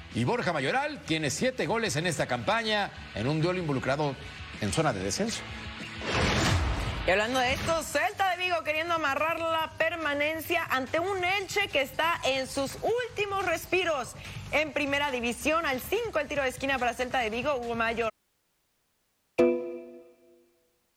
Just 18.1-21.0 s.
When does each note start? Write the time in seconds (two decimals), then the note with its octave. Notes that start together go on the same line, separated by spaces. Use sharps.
19.38 B3 F4 B4 E5 D7 E7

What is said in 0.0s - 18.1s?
y Borja Mayoral tiene siete goles en esta campaña en un duelo involucrado en zona de descenso. Y hablando de esto, Celta de Vigo queriendo amarrar la permanencia ante un Elche que está en sus últimos respiros. En primera división, al 5 el tiro de esquina para Celta de Vigo, Hugo Mayo